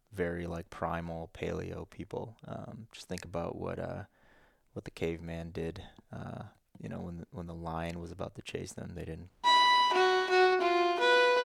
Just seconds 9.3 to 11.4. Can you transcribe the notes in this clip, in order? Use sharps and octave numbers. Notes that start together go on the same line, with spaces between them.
B5
F#4
F#4
F4
B4